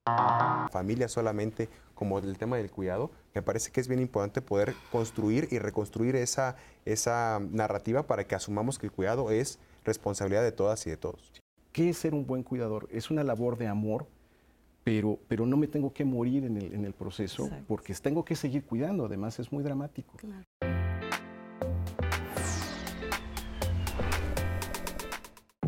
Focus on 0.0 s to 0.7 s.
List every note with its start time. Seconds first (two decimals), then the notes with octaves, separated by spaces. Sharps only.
0.07 A#2
0.18 G#2 B2
0.29 A#2
0.40 B2 D#3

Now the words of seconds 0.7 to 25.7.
familia solamente, como el tema del cuidado, me parece que es bien importante poder construir y reconstruir esa, esa narrativa para que asumamos que el cuidado es responsabilidad de todas y de todos. ¿Qué es ser un buen cuidador? Es una labor de amor, pero, pero no me tengo que morir en el, en el proceso porque tengo que seguir cuidando, además es muy dramático.